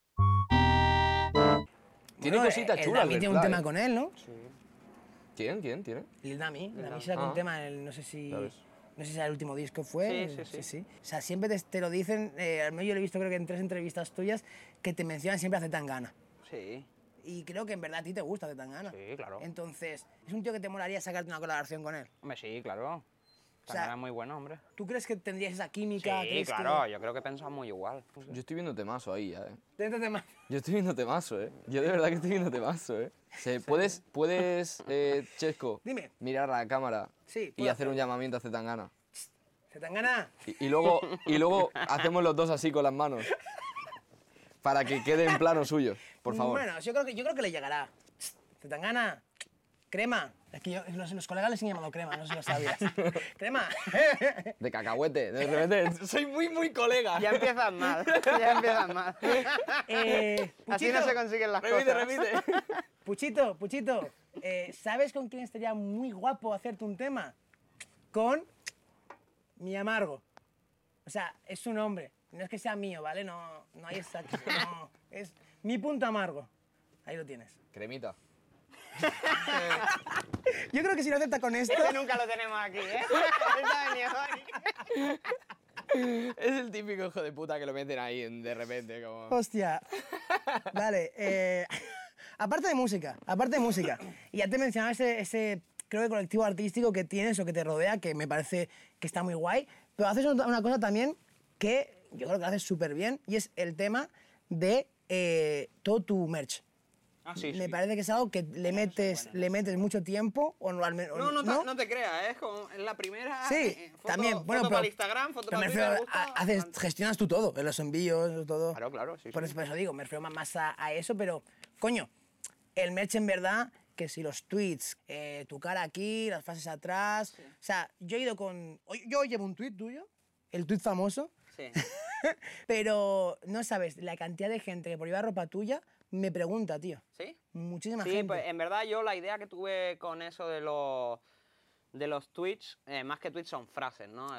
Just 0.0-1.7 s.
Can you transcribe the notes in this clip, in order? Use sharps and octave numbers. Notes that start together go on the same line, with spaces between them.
G2 C#6
E1 B3 C4 D#4 G4 D#5 A#5
G#2 D3 A3 B4 F5 B5 E6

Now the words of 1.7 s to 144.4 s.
Tiene Bueno, cositas el chulas, Dami Albert tiene un Pla, tema ¿eh? con él, ¿no? Sí. ¿Quién? ¿Quién? ¿Tiene? Lil Dami. Dami Dami. sacó Ah. un tema, en el- no sé si... No sé si era el último disco fue. Sí, sí, sí. O sea, siempre te, te lo dicen, eh, al menos yo lo he visto creo que en tres entrevistas tuyas, que te mencionan siempre a Zetangana. Sí. Y creo que en verdad a ti te gusta Zetangana. Sí, claro. Entonces, es un tío que te molaría sacarte una colaboración con él. Hombre, sí, claro. O sea, era muy bueno, hombre. ¿Tú crees que tendrías esa química? Sí, ¿Crees que- claro, yo creo que pensamos muy igual. Yo estoy viendo temazo ahí ya, ¿eh? Más. Yo estoy viendo temazo, ¿eh? Yo de verdad que estoy viendo temazo, ¿eh? Se- ¿Puedes, puedes eh, Chesco, Dime. mirar a la cámara Sí, y puedo hacer un llamamiento a Zetangana? Zetangana. Y, y luego, y luego hacemos los dos así con las manos. Para que quede en plano suyo, por favor. Bueno, yo creo que, yo creo que le llegará. Zetangana. Crema. Es que yo, los, los colegas les han llamado crema, no sé si lo sabías. crema. De cacahuete, de repente. Soy muy, muy colega. Ya empiezan mal, ya empiezan mal. Eh, Así no se consiguen las Repite, cosas. repite. Puchito, Puchito, eh, ¿sabes con quién estaría muy guapo hacerte un tema? Con mi amargo. O sea, es su nombre. No es que sea mío, ¿vale? No, no hay esa... No, es mi punto amargo. Ahí lo tienes. Cremita. Yo creo que si lo acepta con esto... Este nunca lo tenemos aquí, ¿eh? Es el típico hijo de puta que lo meten ahí de repente, como. Hostia. Vale, eh, aparte de música, aparte de música, y ya te mencionaba ese, ese, creo que colectivo artístico que tienes o que te rodea, que me parece que está muy guay, pero haces una cosa también que yo creo que lo haces súper bien, y es el tema de eh, todo tu merch. Ah, sí, me sí. parece que es algo que le metes, le metes mucho tiempo, o no al menos... No, no, te- no te creas, ¿eh? es como la primera. Sí, eh, foto- también. Foto Bueno, pero, para Instagram, foto para Twitter. haces, gestionas tú todo, los envíos, todo. Claro, claro, sí, Por, sí. Eso, por eso digo, me refiero más- a, a eso, pero, coño, el merch en verdad, que si los tweets, eh, tu cara aquí, las frases atrás. O sea, yo he ido con. Yo llevo un tweet tuyo, el tweet famoso, Sí. pero no sabes, la cantidad de gente que por llevar ropa tuya me pregunta, tío. ¿Sí? Muchísima Sí, gente. pues en verdad yo la idea que tuve con eso de los de los tweets, eh, más que tweets son frases, ¿no?